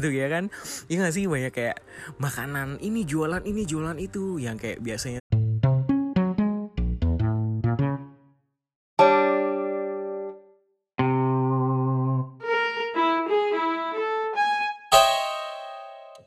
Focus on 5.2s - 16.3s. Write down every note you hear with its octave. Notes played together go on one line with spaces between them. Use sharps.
A2
C3
C#4
F#3
G#3
A#1
E2
A2
A#2
C#3
G3 D4 C#5 A5
C3
A#4
E4
G#4
E4
A4
G#5
C5 C#5 D#5 E5 G5